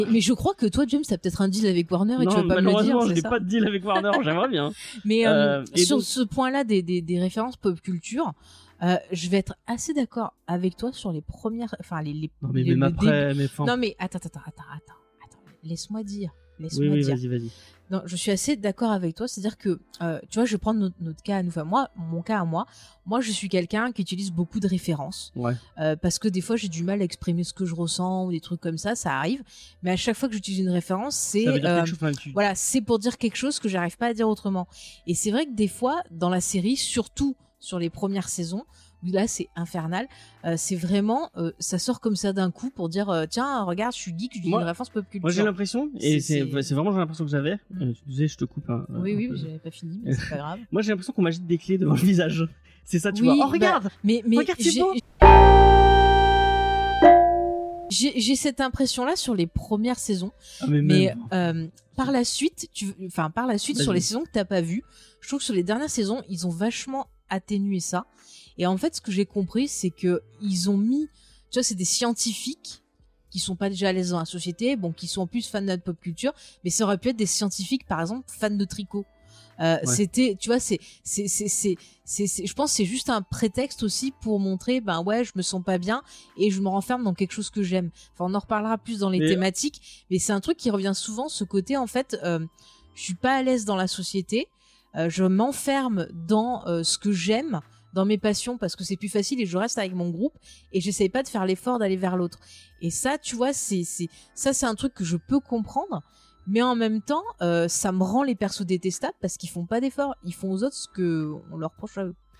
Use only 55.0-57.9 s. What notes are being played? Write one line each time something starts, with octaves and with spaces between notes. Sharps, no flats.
A#1 G4 D5 G5 A5 A#5
F4 D5 F5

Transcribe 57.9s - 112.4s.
j'ai- cette impression-là sur les premières saisons. Ah, mais Mais par la suite, tu, enfin par la suite sur les saisons que t'as pas vues, je trouve que sur les dernières saisons, ils ont vachement atténué ça. Et en fait, ce que j'ai compris, c'est que ils ont mis, tu vois, c'est des scientifiques qui sont pas déjà à l'aise dans la société, bon, qui sont en plus fans de notre pop culture, mais ça aurait pu être des scientifiques, par exemple, fans de tricot. Euh, C'était, tu vois, c'est, c'est, c'est, c'est, je pense, que c'est juste un prétexte aussi pour montrer, ben ouais, je me sens pas bien et je me renferme dans quelque chose que j'aime. Enfin, on en reparlera plus dans les Mais- thématiques, mais c'est un truc qui revient souvent, ce côté en fait. Euh, je suis pas à l'aise dans la société, euh, je m'enferme dans euh, ce que j'aime, dans mes passions parce que c'est plus facile et je reste avec mon groupe et j'essaye pas de faire l'effort d'aller vers l'autre. Et ça, tu vois, c'est c'est ça c'est un truc que je peux comprendre. Mais en même temps, euh, ça me rend les persos détestables parce qu'ils font pas d'efforts. Ils font aux autres ce que on leur reproche à eux.